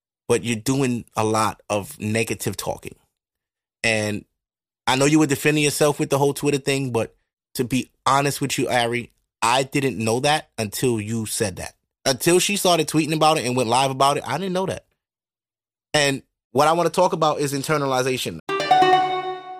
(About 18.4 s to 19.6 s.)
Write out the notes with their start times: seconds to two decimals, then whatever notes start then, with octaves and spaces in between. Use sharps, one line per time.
18.49 G4
18.60 D5
18.71 F#5
18.82 F#4
18.93 F#5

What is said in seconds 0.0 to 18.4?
but you're doing a lot of negative talking. And I know you were defending yourself with the whole Twitter thing, but to be honest with you, Ari, I didn't know that until you said that. Until she started tweeting about it and went live about it, I didn't know that. And what I want to talk about is internalization.